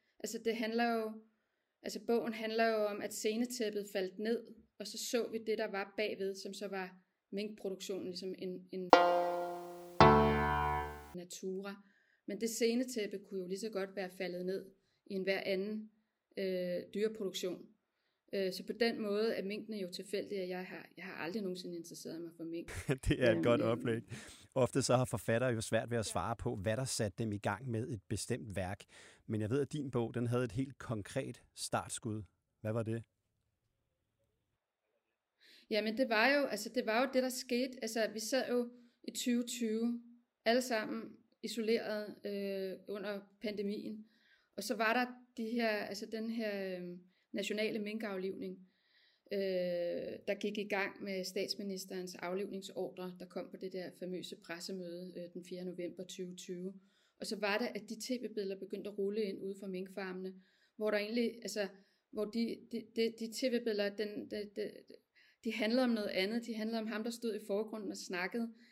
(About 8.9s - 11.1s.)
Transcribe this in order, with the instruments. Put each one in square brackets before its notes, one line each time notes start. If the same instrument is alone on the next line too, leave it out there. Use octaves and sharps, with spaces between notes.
[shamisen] F3
[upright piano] D2 [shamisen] A3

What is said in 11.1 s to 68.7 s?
natura. Men det scenetæppe kunne jo lige så godt være faldet ned i en hver anden øh, dyreproduktion. Øh, så på den måde er minkene jo tilfældige, jeg har, jeg har aldrig nogensinde interesseret mig for mink. det er et godt oplæg. Ofte så har forfattere jo svært ved at svare på, hvad der satte dem i gang med et bestemt værk. Men jeg ved, at din bog den havde et helt konkret startskud. Hvad var det? Jamen det var jo, altså det var jo det, der skete. Altså vi sad jo i 2020, alle sammen isoleret øh, under pandemien. Og så var der de her, altså den her øh, nationale minkaflivning, øh, der gik i gang med statsministerens aflivningsordre, der kom på det der famøse pressemøde øh, den 4. november 2020. Og så var det, at de tv-billeder begyndte at rulle ind ude fra minkfarmene, hvor der egentlig, altså, hvor de, de, de, de tv-billeder, den, de, de, de handlede om noget andet. De handlede om ham, der stod i forgrunden og snakkede.